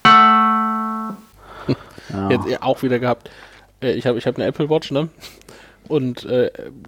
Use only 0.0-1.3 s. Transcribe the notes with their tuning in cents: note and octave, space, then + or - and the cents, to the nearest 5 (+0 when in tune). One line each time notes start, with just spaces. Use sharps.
A3 +0 F#5 +0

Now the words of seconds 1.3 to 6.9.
Ja. Jetzt auch wieder gehabt. Äh, Ich habe ich hab eine Apple Watch, ne? Und äh,